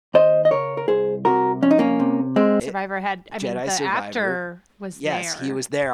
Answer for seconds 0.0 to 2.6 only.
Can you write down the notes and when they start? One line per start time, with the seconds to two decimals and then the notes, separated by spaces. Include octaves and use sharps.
0.14 D#2 C5 D#5
0.45 D#5
0.51 C#3 A#4 C#5
0.77 A#4
0.88 C2 G#4 C5
1.25 C3 F#4 A#4
1.62 F2 C#4
1.71 D#4
1.79 A#3 C#4
2.00 C3
2.36 G#3 C4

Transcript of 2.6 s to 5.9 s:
Survivor had. I mean, Jedi the Survivor. actor was Yes, there. he was there.